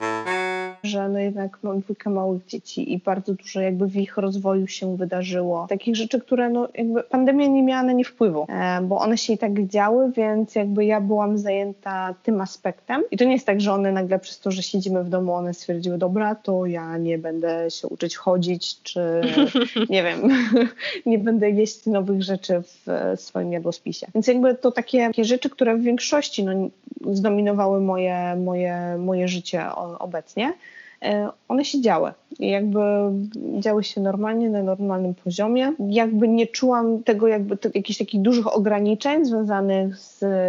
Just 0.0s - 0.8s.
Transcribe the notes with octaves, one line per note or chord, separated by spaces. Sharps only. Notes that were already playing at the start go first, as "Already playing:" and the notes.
A2
F#3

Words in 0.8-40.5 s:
że no jednak mam dwójkę małych dzieci i bardzo dużo jakby w ich rozwoju się wydarzyło. Takich rzeczy, które no jakby pandemia nie miała na nie wpływu, e, bo one się i tak działy, więc jakby ja byłam zajęta tym aspektem. I to nie jest tak, że one nagle przez to, że siedzimy w domu, one stwierdziły, dobra, to ja nie będę się uczyć chodzić, czy nie wiem, nie będę jeść nowych rzeczy w swoim jadłospisie. Więc jakby to takie, takie rzeczy, które w większości no, zdominowały moje, moje, moje życie obecnie. E, one się działy. Jakby działy się normalnie, na normalnym poziomie. Jakby nie czułam tego jakby te, jakichś takich dużych ograniczeń związanych z,